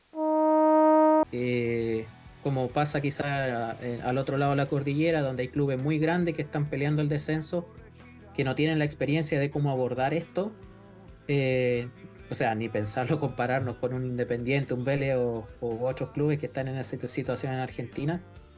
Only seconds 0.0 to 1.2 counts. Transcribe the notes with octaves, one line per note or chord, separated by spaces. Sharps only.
D#4